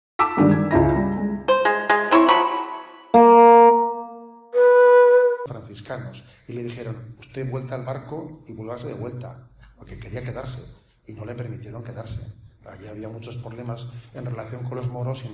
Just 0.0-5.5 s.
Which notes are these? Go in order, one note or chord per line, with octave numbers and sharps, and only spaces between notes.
A5 D6 E6 B6
G2 D3 D#3 G3 G#3 D4
G#6
C#2 C#3 E4 A#6
G3
G#3
C5
G#3
G#3
C4 E4 C#5 C#6
F3 F#3 B5 C#6
A#3
B4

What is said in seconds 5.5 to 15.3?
franciscanos. Y le dijeron, usted vuelta al barco y vuélvase de vuelta, porque quería quedarse. Y no le permitieron quedarse. Allí había muchos problemas en relación con los moros y